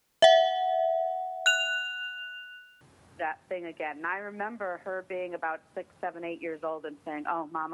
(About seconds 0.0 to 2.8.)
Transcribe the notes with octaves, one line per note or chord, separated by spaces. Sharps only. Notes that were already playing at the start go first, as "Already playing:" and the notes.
E5 F#5
F#6 F7